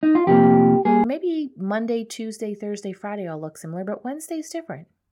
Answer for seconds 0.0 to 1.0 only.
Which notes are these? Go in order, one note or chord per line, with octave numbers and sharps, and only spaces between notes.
D#4
F4
F2 C3 F3 A#3 G4
G3 A#3 G#4